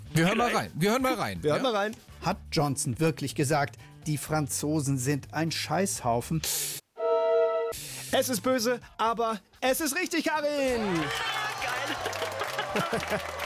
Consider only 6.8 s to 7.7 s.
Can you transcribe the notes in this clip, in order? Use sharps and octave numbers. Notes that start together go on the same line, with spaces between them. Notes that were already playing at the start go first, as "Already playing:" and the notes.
A#4 E5